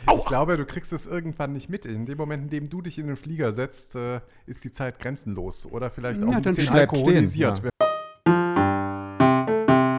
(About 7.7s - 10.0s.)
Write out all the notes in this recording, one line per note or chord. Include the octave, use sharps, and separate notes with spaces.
D#5
F3
G2
C3
A3
C3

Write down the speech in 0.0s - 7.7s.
Ich glaube, du kriegst es irgendwann nicht mit. In dem Moment, in dem du dich in den Flieger setzt, äh, ist die Zeit grenzenlos. Oder vielleicht auch Ja, ein bisschen alkoholisiert, stehen, ja.